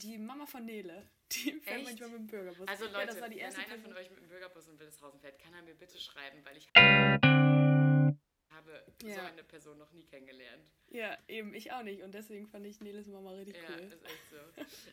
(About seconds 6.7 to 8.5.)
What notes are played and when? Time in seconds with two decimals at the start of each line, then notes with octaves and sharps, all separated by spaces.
6.76 C#2 C3 G3 B4 F5
7.23 D3 C4 D4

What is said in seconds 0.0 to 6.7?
Die Mama von Nele, die fährt Echt? manchmal mit dem Bürgerbus. Also Leute, ja, das war die erste wenn einer Person. von euch mit dem Bürgerbus in Wildeshausen fährt, kann er mir bitte schreiben, weil ich